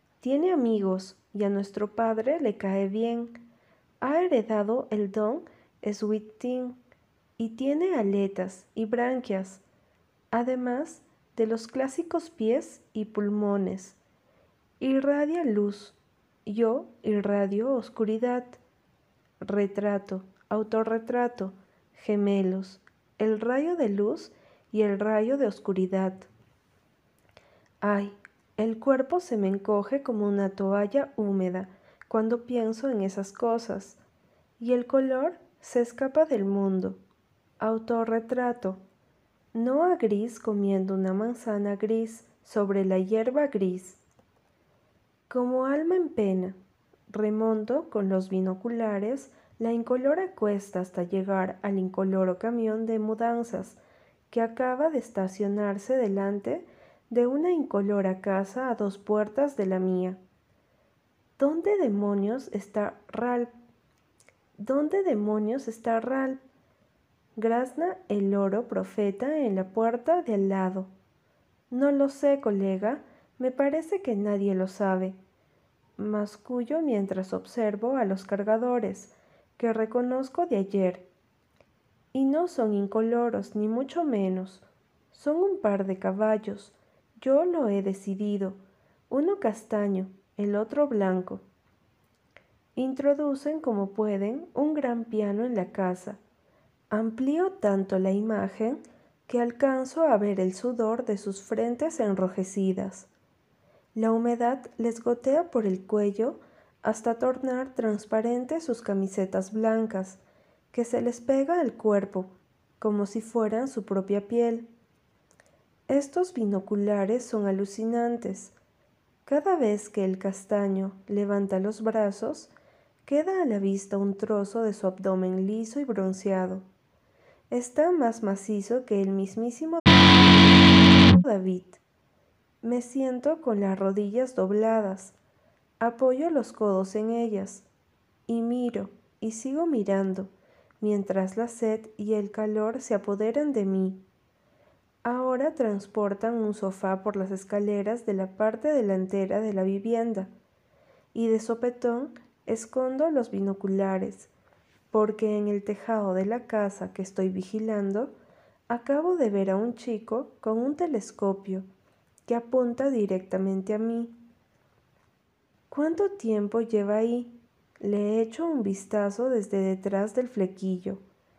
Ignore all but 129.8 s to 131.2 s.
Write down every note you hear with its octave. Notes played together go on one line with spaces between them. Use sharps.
F#2 E4